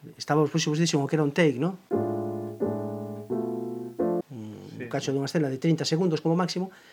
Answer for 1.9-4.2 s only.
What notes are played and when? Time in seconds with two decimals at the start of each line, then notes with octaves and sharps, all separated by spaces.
1.91 A2 G#3 D4 F4
2.60 A2 G#3 D4
3.30 B2 A3 F4
3.98 F3 A3 D4 F4